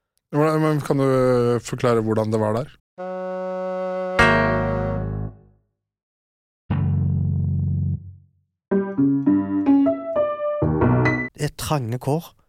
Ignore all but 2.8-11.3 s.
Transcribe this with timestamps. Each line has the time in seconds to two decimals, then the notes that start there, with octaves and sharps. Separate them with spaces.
2.99 F#3
4.19 G#1 A#3 F#4 E5 G5
6.70 F#2 C#3 E3 A3
8.71 G3
8.98 C#3
9.26 G2
9.66 C#4
9.86 E5
10.16 D5
10.62 D#2
10.81 B1
11.05 B6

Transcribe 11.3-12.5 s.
Det er trange kår.